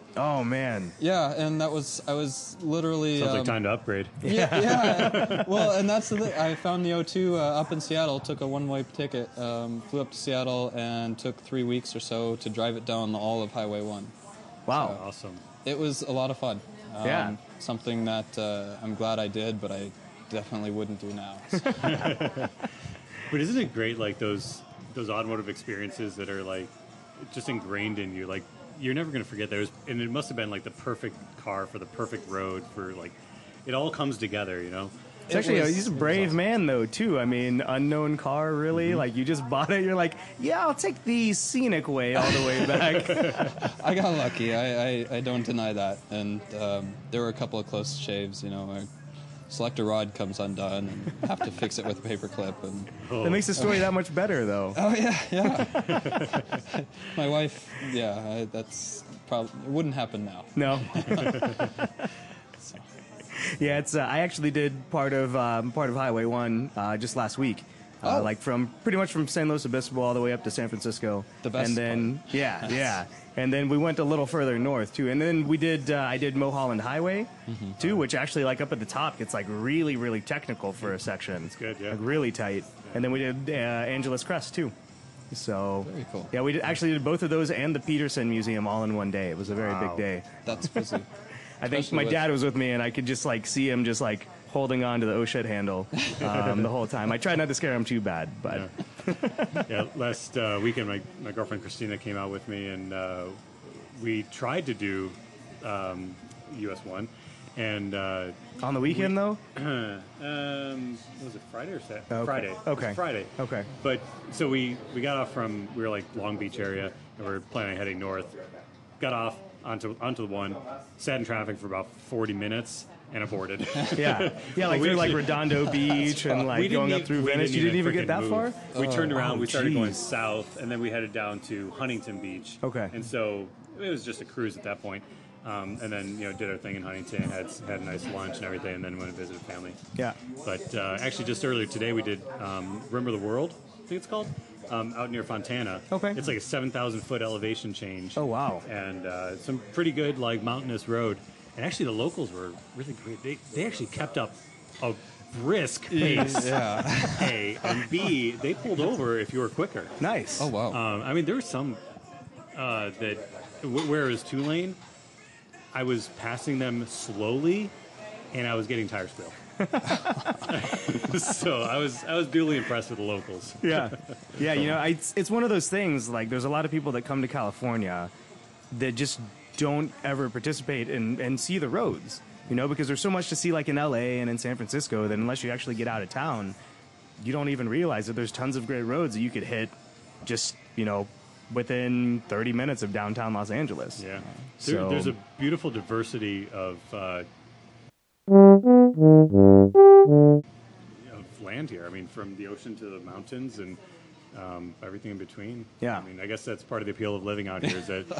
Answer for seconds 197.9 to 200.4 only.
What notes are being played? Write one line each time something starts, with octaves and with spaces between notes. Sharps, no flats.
G3
B3
D#3
G2
G4
D3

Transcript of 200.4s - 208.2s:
of land here. I mean, from the ocean to the mountains and. Um, everything in between. Yeah. I mean, I guess that's part of the appeal of living out here is that